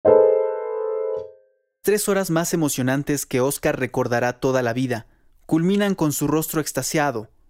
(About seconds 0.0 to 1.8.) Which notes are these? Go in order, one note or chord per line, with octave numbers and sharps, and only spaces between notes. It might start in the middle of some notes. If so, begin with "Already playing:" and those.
G#4 A4 B4 C5 D#5